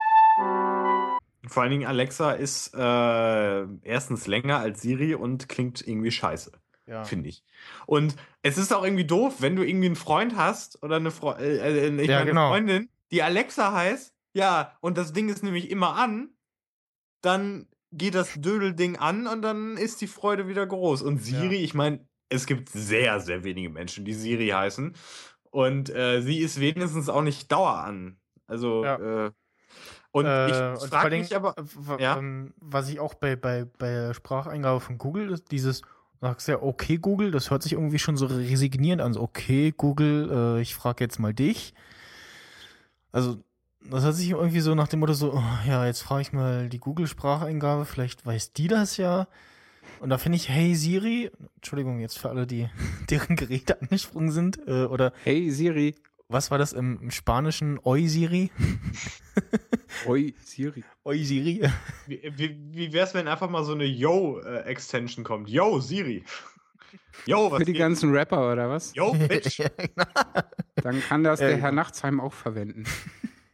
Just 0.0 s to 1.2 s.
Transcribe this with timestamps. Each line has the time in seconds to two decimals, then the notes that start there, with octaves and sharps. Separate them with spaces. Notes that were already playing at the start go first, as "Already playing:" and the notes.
Already playing: A5
0.38 G3 C4 F#4 B5
0.83 B5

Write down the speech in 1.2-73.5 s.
Vor allen Dingen Alexa ist äh, erstens länger als Siri und klingt irgendwie scheiße. Ja. Finde ich. Und es ist auch irgendwie doof, wenn du irgendwie einen Freund hast oder eine, Fre äh, äh, ich ja, meine, genau. Freundin, die Alexa heißt, ja, und das Ding ist nämlich immer an, dann geht das Dödelding an und dann ist die Freude wieder groß. Und Siri, ja. ich meine, es gibt sehr, sehr wenige Menschen, die Siri heißen. Und äh, sie ist wenigstens auch nicht Dauer an. Also, ja. äh, Und Äh, ich frage mich aber, äh, ja? ähm, was ich auch bei, bei, bei der Spracheingabe von Google, ist dieses, sagst ja, okay, Google, das hört sich irgendwie schon so resignierend an. So, okay, Google, äh, ich frage jetzt mal dich. Also, das hört sich irgendwie so nach dem Motto so, oh, ja, jetzt frage ich mal die Google-Spracheingabe, vielleicht weiß die das ja. Und da finde ich, hey Siri, Entschuldigung, jetzt für alle, die deren Geräte angesprungen sind, äh, oder Hey Siri. was war das im, im Spanischen? Oi Siri? Oi, Siri. Oi Siri? wie, wie, wie wär's, wenn einfach mal so eine Yo-Extension kommt? Yo, Siri. Yo, was Für die geht? ganzen Rapper oder was? Yo, Bitch. Dann kann das der Herr genau. Nachtsheim auch verwenden.